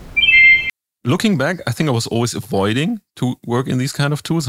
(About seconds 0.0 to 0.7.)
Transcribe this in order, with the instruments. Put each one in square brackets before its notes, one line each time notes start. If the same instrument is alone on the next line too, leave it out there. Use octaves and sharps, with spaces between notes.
[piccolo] D7
G7
E7
C7